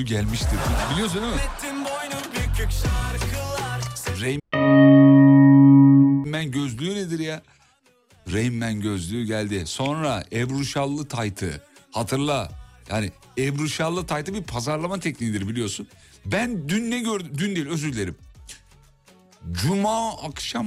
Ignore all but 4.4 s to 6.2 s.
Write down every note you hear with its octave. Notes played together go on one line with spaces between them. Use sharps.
C#3 D#5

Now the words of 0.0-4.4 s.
gelmiştir. Biliyorsun değil mi? Ettim boynu bükük şarkılar Rain